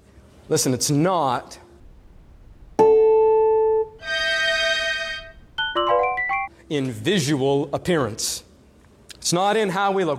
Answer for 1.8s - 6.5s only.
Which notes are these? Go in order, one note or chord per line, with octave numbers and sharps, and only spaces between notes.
A4
E5 D#6 G6 A#6 C#7
A5 F#6 G7
F4 D5 C6 D6 E6 F#7
B4 D5 F5 G#5 B5 C6
F#5 C6 D7
B6
G5 C#6 C7 D7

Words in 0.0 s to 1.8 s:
listen, it's not